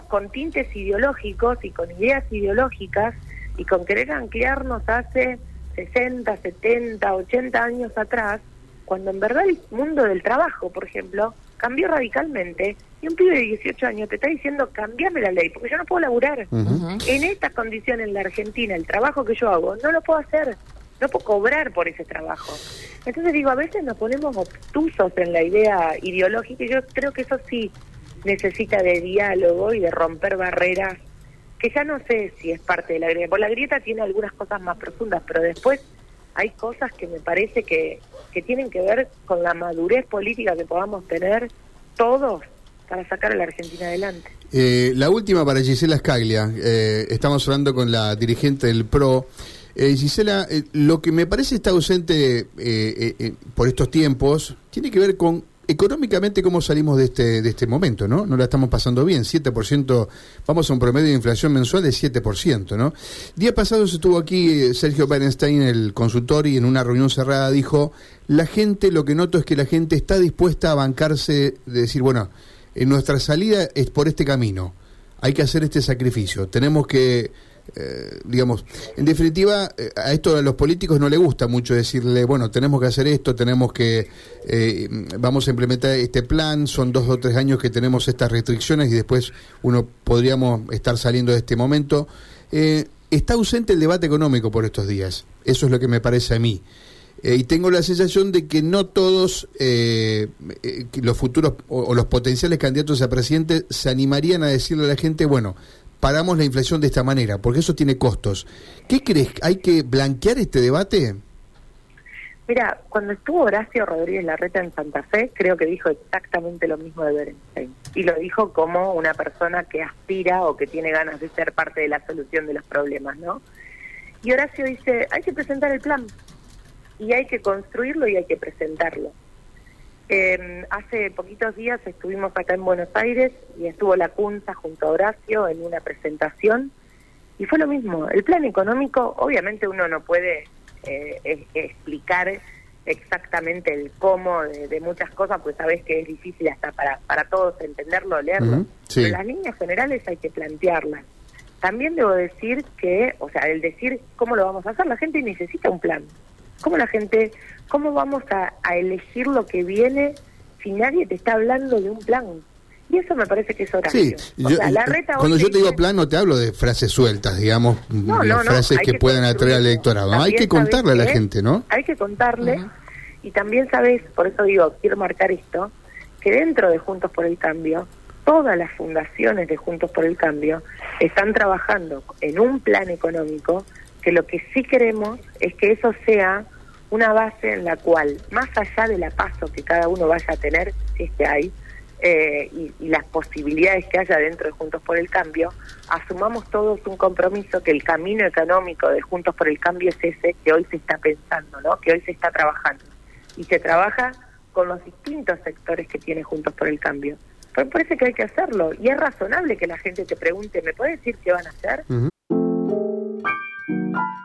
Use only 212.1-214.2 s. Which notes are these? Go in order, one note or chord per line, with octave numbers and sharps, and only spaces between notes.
F3 A3 C4
A3 G4 G#4 D#5
D6 G6 C#7 D7
D#3 F#3 A#3
A5 B5 F6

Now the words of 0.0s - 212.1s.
con tintes ideológicos y con ideas ideológicas y con querer anclarnos hace 60, 70, 80 años atrás, cuando en verdad el mundo del trabajo, por ejemplo, cambió radicalmente y un pibe de 18 años te está diciendo cambiame la ley porque yo no puedo laburar. En estas condiciones en la Argentina, el trabajo que yo hago, no lo puedo hacer no puedo cobrar por ese trabajo. Entonces digo, a veces nos ponemos obtusos en la idea ideológica y yo creo que eso sí necesita de diálogo y de romper barreras que ya no sé si es parte de la grieta, porque la grieta tiene algunas cosas más profundas, pero después hay cosas que me parece que, que tienen que ver con la madurez política que podamos tener todos para sacar a la Argentina adelante. Eh, la última para Gisela Scaglia, eh, estamos hablando con la dirigente del PRO. Eh, Gisela, eh, lo que me parece está ausente eh, por estos tiempos tiene que ver con económicamente cómo salimos de este, de este momento, ¿no? No la estamos pasando bien, 7%, vamos a un promedio de inflación mensual de 7%, ¿no? Día pasado se estuvo aquí Sergio Bernstein, el consultor, y en una reunión cerrada dijo, la gente, lo que noto es que la gente está dispuesta a bancarse, de decir, bueno, en nuestra salida es por este camino, hay que hacer este sacrificio, tenemos que eh, digamos, en definitiva, eh, a esto a los políticos no le gusta mucho decirle, bueno, tenemos que hacer esto, tenemos que, eh, vamos a implementar este plan, son dos o tres años que tenemos estas restricciones y después uno podríamos estar saliendo de este momento. está ausente el debate económico por estos días, eso es lo que me parece a mí. y tengo la sensación de que no todos los futuros o, los potenciales candidatos a presidente se animarían a decirle a la gente, bueno, paramos la inflación de esta manera, porque eso tiene costos. ¿Qué crees? ¿Hay que blanquear este debate? Mira, cuando estuvo Horacio Rodríguez Larreta en Santa Fe, creo que dijo exactamente lo mismo de Berenstein. Y lo dijo como una persona que aspira o que tiene ganas de ser parte de la solución de los problemas, ¿no? Y Horacio dice, hay que presentar el plan. Y hay que construirlo y hay que presentarlo. Eh, hace poquitos días estuvimos acá en Buenos Aires y estuvo la CUNSA junto a Horacio en una presentación y fue lo mismo. El plan económico, obviamente uno no puede eh, explicar exactamente el cómo de, muchas cosas, pues sabes que es difícil hasta para, para todos entenderlo, leerlo. Pero las líneas generales hay que plantearlas. También debo decir que, o sea, el decir cómo lo vamos a hacer, la gente necesita un plan. ¿Cómo la gente, cómo vamos a, elegir lo que viene si nadie te está hablando de un plan? Y eso me parece que es horario. Sí, cuando yo te digo plan no te hablo de frases sueltas, digamos, frases que, puedan atraer al electorado. Hay que contarle a la gente, ¿no? Hay que contarle. Y también sabes, por eso digo, quiero marcar esto, que dentro de Juntos por el Cambio, todas las fundaciones de Juntos por el Cambio están trabajando en un plan económico que lo que sí queremos es que eso sea una base en la cual, más allá de la paso que cada uno vaya a tener, si es que hay, eh, y, las posibilidades que haya dentro de Juntos por el Cambio, asumamos todos un compromiso que el camino económico de Juntos por el Cambio es ese que hoy se está pensando, ¿no? que hoy se está trabajando. Y se trabaja con los distintos sectores que tiene Juntos por el Cambio. Pero parece que hay que hacerlo. Y es razonable que la gente te pregunte, ¿me puedes decir qué van a hacer?